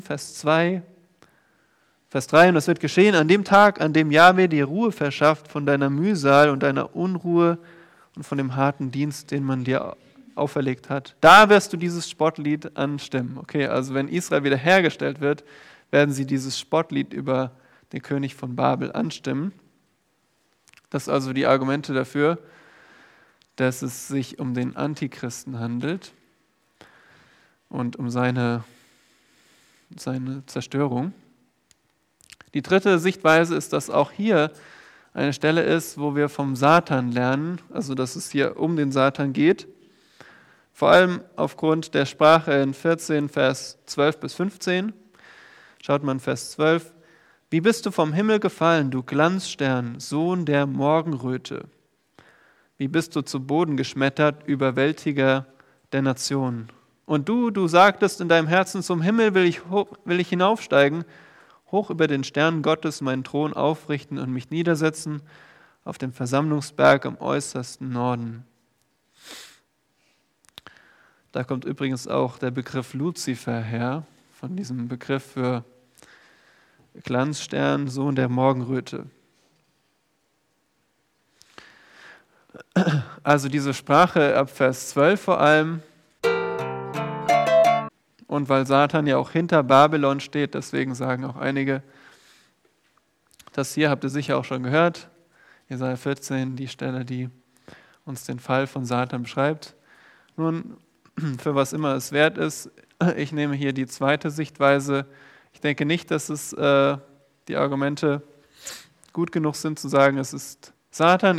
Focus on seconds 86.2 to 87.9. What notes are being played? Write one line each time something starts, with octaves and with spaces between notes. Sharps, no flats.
A2 F3 A3 G4 A#4
C3 G3
D3 F3 A3
D3 A3 D5 F5
C5 E5
D3 A3 D5 F5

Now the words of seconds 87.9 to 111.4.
und weil Satan ja auch hinter Babylon steht, deswegen sagen auch einige, das hier habt ihr sicher auch schon gehört, Jesaja 14, die Stelle, die uns den Fall von Satan beschreibt. Nun, für was immer es wert ist, ich nehme hier die zweite Sichtweise. Ich denke nicht, dass es äh, die Argumente gut genug sind zu sagen, es ist Satan.